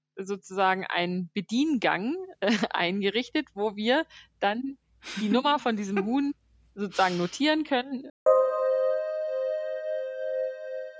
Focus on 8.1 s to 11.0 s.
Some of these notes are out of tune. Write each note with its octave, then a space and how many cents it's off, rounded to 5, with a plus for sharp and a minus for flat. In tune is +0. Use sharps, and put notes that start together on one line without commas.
C5 +0 D#5 +0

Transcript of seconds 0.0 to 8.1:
sozusagen einen Bediengang äh, eingerichtet, wo wir dann die Nummer von diesem Huhn sozusagen notieren können.